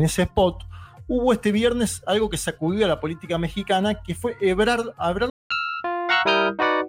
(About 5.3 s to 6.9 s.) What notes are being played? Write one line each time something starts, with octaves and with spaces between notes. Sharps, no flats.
E6 F6
F4
F5 F#5 A#5 C#6 E6 F#6
G3 E4 A#4 D#6 F6 G6
D#4 F#4 B4 D5 F#5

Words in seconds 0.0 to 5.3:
ese spot, hubo este viernes algo que sacudió a la política mexicana, que fue Ebrard, a Ebrard